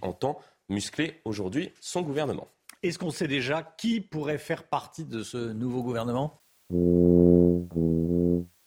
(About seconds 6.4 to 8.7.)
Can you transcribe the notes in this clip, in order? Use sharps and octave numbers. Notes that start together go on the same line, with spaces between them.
F2
E2
F2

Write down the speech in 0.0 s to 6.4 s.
entend muscler aujourd'hui son gouvernement. Est-ce qu'on sait déjà qui pourrait faire partie de ce nouveau gouvernement?